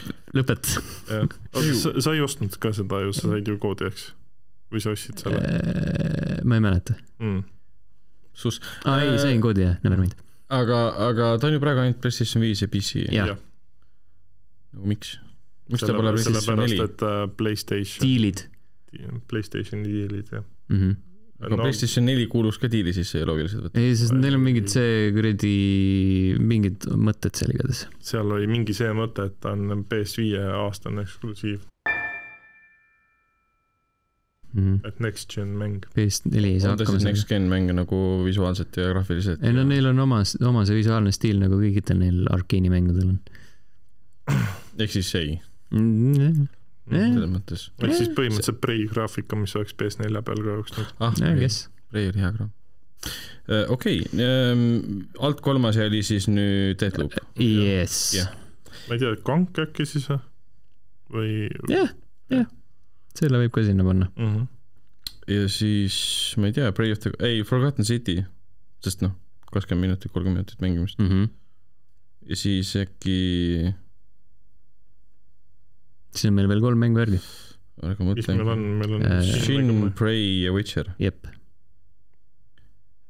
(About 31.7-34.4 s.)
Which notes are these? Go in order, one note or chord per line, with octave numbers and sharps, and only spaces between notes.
A6 D7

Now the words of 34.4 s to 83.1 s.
mm. -hmm. et next gen mäng. PS4 ei saa on ta hakkama siis next gen mänge nagu visuaalselt ja graafiliselt? ei no neil on oma, oma see visuaalne stiil nagu kõikidel neil Arkeeni mängudel on ehk siis ei, mm. ehk selles mõttes. siis põhimõtteliselt Prey graafika, mis oleks PS4 peal ka jooksnud. ah, jah, kes. Prey oli hea kraam. okei, alt kolmas oli siis nüüd Deathloop. Yes Jah.. ma ei tea, Kank äkki siis või? või jah, jah, selle võib ka sinna panna. mm? -hmm. ja siis ma ei tea, Prey of the, ei Forgotten City, sest noh, kakskümmend minutit, kolmkümmend minutit mängimist Mm -hmm. ja siis äkki, siis on meil veel kolm mängu järgi. aga mis meil on mõtlen,, meil on Äh, Shin, Prey ja Witcher. jep.